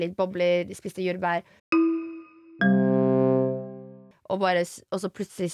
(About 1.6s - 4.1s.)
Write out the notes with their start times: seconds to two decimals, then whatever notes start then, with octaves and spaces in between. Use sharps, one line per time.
1.72 E4
2.61 C3 G3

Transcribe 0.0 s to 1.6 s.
litt bobler, spiste jordbær,